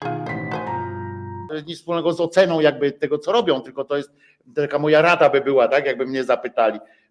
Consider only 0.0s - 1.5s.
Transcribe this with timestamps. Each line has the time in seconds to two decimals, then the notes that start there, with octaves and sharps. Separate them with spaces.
0.02 B2 D#3 F4 G#4
0.26 A1 C5 B6
0.51 F#4 C5 G#5
0.67 G2 B2 F3 A#5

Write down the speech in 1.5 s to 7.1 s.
nic wspólnego z oceną jakby tego, co robią, tylko to jest taka moja rada by była, tak, jakby mnie zapytali,